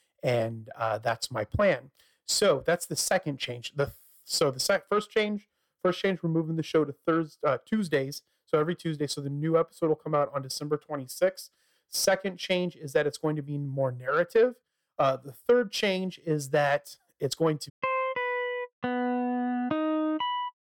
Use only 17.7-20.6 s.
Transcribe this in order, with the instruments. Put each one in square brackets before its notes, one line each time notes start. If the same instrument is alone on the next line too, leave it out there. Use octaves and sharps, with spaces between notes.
[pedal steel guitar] C5
B4
B3
D#4
B5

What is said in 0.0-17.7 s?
and uh, that's my plan. So that's the second change. The so the sec- first change, first change, we're moving the show to Thursday, uh, Tuesdays. So every Tuesday. So the new episode will come out on December 26th. Second change is that it's going to be more narrative. Uh, the third change is that it's going to